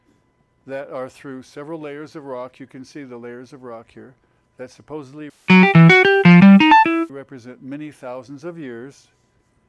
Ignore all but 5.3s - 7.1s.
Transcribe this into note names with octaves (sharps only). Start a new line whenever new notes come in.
F#3
G4
E3
F#4
G4
F3
G3
D#4
A5
E4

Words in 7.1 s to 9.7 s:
represent many thousands of years.